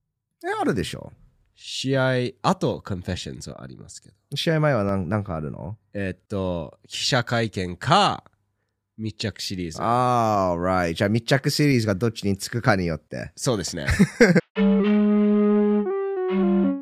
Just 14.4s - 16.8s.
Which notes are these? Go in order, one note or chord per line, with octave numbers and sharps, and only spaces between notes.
G3 A4
G4
G#3 G#4
F#4
G4
F#4
G3
F#4
F4
C#4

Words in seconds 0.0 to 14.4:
え、あるでしょ試合後コンフェッションズはありますけど。試合前は何なんかあるの？えーっと、記者会見か、密着シリーズ。ああ、right. じゃあ密着シリーズがどっちにつくかによって、そうですね。